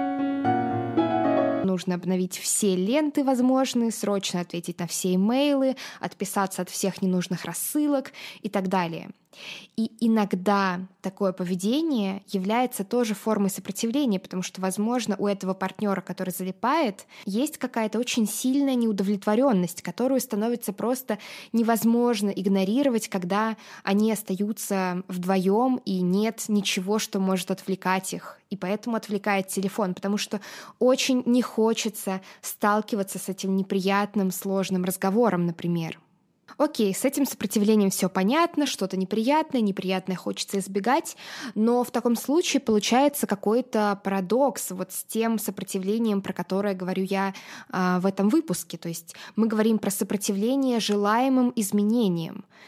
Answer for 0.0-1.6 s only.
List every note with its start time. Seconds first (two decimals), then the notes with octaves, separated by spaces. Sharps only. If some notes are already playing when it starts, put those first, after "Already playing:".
Already playing: C#4 F#5
0.19 C#4
0.44 A#2 F#5
0.71 A#2
0.97 E4 G#5
1.10 F#5
1.24 C#4 D#5
1.37 C#5